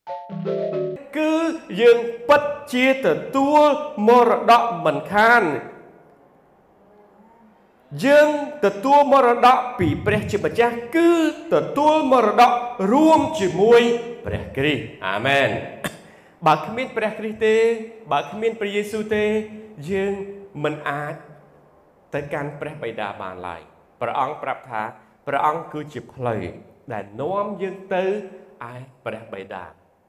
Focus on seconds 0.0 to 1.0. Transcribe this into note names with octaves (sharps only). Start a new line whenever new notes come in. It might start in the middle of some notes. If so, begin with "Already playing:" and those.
C#5 F5 A5
E3 G3
F4 G4 A4 C5 D5 E5
C#5 D#5 E5
D#3 C#4 F#4 D5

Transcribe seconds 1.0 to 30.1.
គឺយើងពិតជាទទួលមរតកមិនខានយើងទទួលមរតកពីព្រះជាម្ចាស់គឺទទួលមរតករួមជាមួយព្រះគ្រីស្ទអាមែនបើគ្មានព្រះគ្រីស្ទទេបើគ្មានព្រះយេស៊ូវទេយើងមិនអាចទៅកាន់ព្រះបិតាបានឡើយព្រះអង្គប្រាប់ថាព្រះអង្គគឺជាផ្លូវដែលនាំយើងទៅឯព្រះបិតា